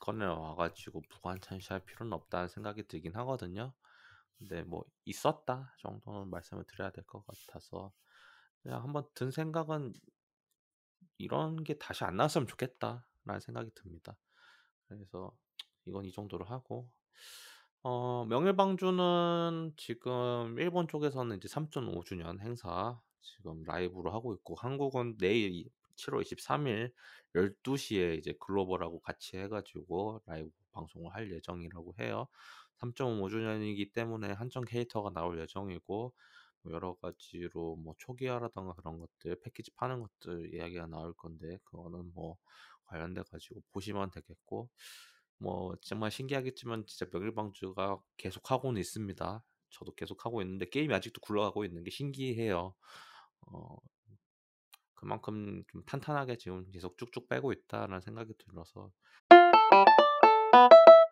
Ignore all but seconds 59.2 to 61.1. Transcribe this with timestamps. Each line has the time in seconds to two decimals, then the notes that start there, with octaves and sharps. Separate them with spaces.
59.31 F4
59.53 A4
59.72 G3
59.87 A5
59.98 D5
60.23 A4
60.53 B3
60.71 E5
60.87 E5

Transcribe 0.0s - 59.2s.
꺼내와가지고 무관찬시할 필요는 없다는 생각이 들긴 하거든요. 근데 뭐 있었다 정도는 말씀을 드려야 될것 같아서 그냥 한번 든 생각은 이런 게 다시 안 나왔으면 좋겠다라는 생각이 듭니다. 그래서 이건 이 정도로 하고 어 명일방주는 지금 일본 쪽에서는 이제 3.5 주년 행사 지금 라이브로 하고 있고 한국은 내일 7월 23일 12시에 이제 글로벌하고 같이 해 가지고 라이브 방송을 할 예정이라고 해요. 3.5 주년이기 때문에 한정 캐릭터가 나올 예정이고 뭐 여러 가지로 뭐 초기화라든가 그런 것들 패키지 파는 것들 이야기가 나올 건데 그거는 뭐 관련돼 가지고 보시면 되겠고 뭐 정말 신기하겠지만 진짜 명일방주가 계속 하고는 있습니다. 저도 계속 하고 있는데 게임이 아직도 굴러가고 있는 게 신기해요. 어 그만큼 좀 탄탄하게 지금 계속 쭉쭉 빼고 있다라는 생각이 들어서